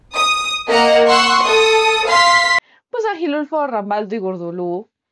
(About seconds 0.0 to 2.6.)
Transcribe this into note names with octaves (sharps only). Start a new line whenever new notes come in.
D#6
A#3 A#4 D#5 F#5 A#5
F#5 C6 C#6 E6 F#6
A4 D#6
F5 C6 B6